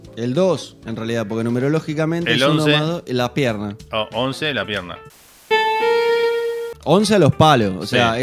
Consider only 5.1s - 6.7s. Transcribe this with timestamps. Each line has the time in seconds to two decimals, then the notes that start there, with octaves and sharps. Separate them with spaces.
5.51 A4
5.81 A#4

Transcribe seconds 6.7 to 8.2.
11 a los palos, o sea, Sí.